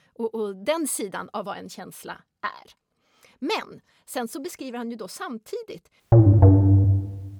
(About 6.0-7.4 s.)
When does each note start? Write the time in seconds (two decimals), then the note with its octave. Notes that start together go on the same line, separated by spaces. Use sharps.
6.12 A#2
6.19 A2
6.26 G2
6.33 A2
6.42 G2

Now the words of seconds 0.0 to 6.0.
Och, och den sidan av vad en känsla är. Men sen så beskriver han ju då samtidigt